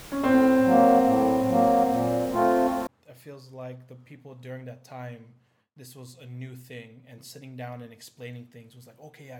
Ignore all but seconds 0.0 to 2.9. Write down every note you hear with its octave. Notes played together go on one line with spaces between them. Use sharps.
C#4
A2 C4
F#3 A#3
A2
F#3 A#3
A#2
A3 C4 F4